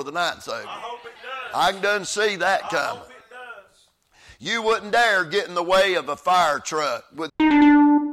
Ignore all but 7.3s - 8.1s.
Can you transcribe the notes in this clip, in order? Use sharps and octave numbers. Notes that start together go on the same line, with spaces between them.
D#4
D4
D4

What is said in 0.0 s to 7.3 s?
the night. So I hope it does. I can done see that I coming. hope it does. You wouldn't dare get in the way of a fire truck with